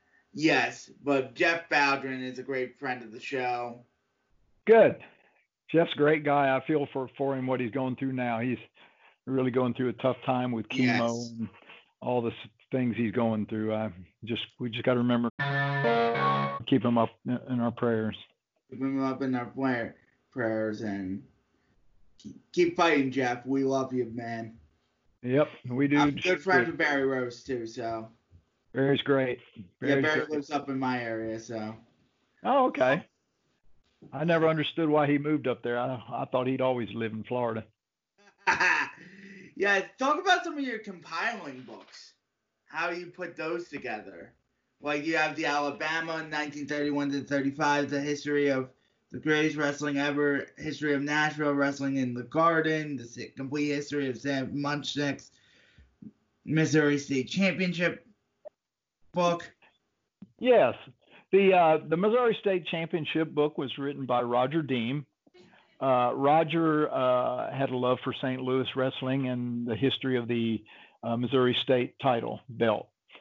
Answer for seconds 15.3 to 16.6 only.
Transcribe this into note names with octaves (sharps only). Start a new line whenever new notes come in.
C#3 A6
A#3 D5 F5
C#2 C#6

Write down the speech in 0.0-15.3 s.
yes, but Jeff Bowdren is a great friend of the show. Good. Jeff's a great guy. I feel for for him what he's going through now. He's really going through a tough time with chemo Yes. and all the things he's going through. I just we just got to remember